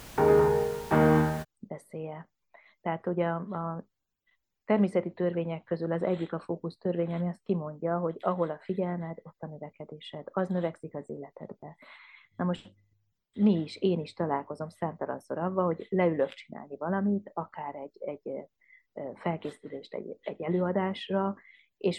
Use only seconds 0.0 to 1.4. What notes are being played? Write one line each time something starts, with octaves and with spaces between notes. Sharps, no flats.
D#2 C#3 G#3 A#4
G#4
A#4
D#2 D#3 A#3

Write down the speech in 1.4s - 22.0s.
veszélye. Tehát ugye a, a természeti törvények közül az egyik a fókusz törvény, ami azt kimondja, hogy ahol a figyelmed, ott a növekedésed, az növekszik az életedbe. Na most mi is, én is találkozom számtalanszor avval, hogy leülök csinálni valamit, akár egy, egy felkészülést egy, egy előadásra, és